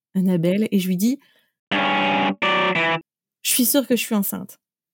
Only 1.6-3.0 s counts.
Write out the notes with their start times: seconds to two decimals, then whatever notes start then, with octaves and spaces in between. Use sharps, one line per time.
1.72 G2 C#4
2.42 F#3 D5
2.75 E3